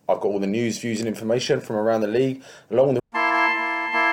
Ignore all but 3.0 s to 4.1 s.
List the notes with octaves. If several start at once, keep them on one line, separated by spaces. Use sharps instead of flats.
A#3 E4 A5 C6
A5 C6
A#3 E4
A#3 E4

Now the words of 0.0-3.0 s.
I've got all the news, views, and information from around the league, along with the